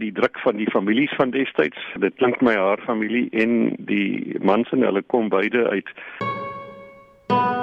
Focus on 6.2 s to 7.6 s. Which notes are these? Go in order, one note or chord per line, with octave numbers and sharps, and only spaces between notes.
C#5
B3